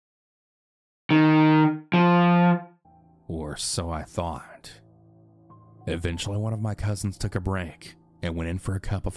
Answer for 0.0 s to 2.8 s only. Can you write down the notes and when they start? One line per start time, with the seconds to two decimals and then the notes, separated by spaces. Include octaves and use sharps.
1.11 D#3
1.94 F3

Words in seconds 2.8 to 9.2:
Or so I thought. Eventually, one of my cousins took a break and went in for a cup of